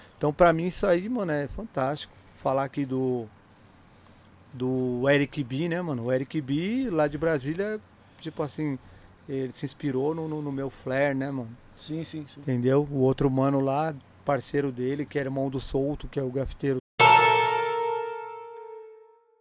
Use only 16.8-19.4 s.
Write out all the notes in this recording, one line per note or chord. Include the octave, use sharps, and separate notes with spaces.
A4 A#4 A5